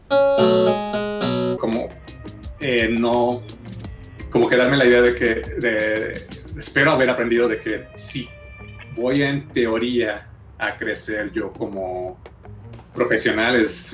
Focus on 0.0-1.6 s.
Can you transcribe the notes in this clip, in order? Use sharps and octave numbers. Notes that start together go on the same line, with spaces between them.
C#4
B2 F#3 A3
G#3
G#3
B2 F#3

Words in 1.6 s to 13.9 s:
como, eh, no, como que darme la idea de que espero haber aprendido de que sí, voy en teoría a crecer yo como profesional, es